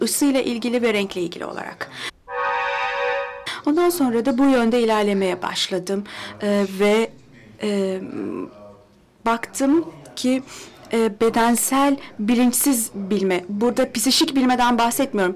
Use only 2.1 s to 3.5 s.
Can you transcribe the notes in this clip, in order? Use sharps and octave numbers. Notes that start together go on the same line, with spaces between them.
B4 C#5 G5 A5 A#5 D#6